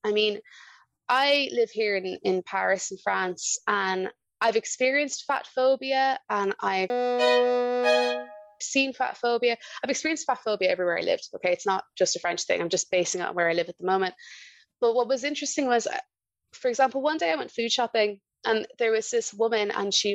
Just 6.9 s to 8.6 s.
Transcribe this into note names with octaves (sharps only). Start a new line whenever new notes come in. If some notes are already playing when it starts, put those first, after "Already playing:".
Already playing: B3
B4 D#5
D#5 G#5